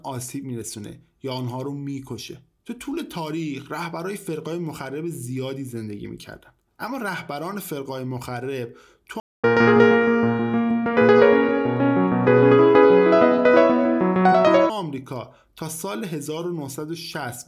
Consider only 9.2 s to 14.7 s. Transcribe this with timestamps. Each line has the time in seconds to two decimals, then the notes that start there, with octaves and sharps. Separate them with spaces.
9.44 A#2 A#4
9.57 A#2 A#4
9.67 G#4
9.76 A#2 A#4
9.91 A#3
10.07 A#3
10.23 A#2
10.39 A#2
10.54 A#3
10.71 A#3
10.86 A#3 A#4
10.97 G#4 B4
11.01 A#2
11.09 G#4 B4
11.17 A#3 A#4 C#5
11.32 C#4
11.49 C#4
11.65 B2
11.80 C#4
11.96 F#3
12.11 B2
12.27 B2 G#4 B4
12.42 C#4
12.51 G#4
12.59 E4
12.74 C#4 G#4 B4
12.90 F#3
13.06 E4
13.12 E5
13.21 B3 B4 D#5
13.38 B3
13.45 B4 D#5
13.54 E4 C#5 E5
13.69 B3
13.85 E4
14.01 F#3
14.16 F#3
14.25 F#5
14.32 F#3 E5
14.45 E4 D#5
14.54 C#5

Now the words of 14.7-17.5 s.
آمریکا تا سال 1960